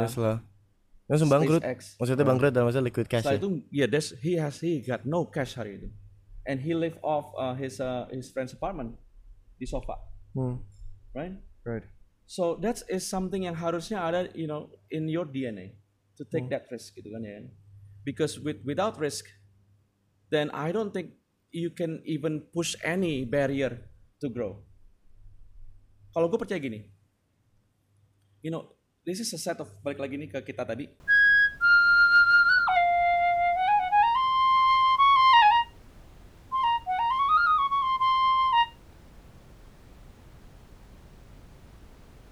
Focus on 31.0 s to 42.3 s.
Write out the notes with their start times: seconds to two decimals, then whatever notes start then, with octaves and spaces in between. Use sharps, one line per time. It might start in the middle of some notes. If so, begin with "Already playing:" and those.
31.08 G#6
31.61 F6
32.49 F#6
32.58 F6
32.68 F#5
32.76 F5
33.56 F#5
33.68 G#5
33.79 F#5
33.91 G#5
34.03 A#5
34.15 C6
34.98 C#6
35.16 C6
35.33 A#5
35.42 G#5
35.51 A#5
36.52 C6
36.63 A#5
36.87 F#5
36.99 A#5
37.10 C6
37.19 C#6
37.29 D#6
37.37 F6
37.46 D#6
37.58 C#6
37.70 C#6
37.82 C6
38.00 C6
38.53 A#5